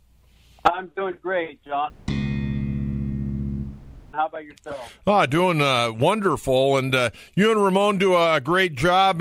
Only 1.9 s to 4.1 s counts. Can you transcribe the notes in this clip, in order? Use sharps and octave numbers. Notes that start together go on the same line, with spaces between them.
C#2 B2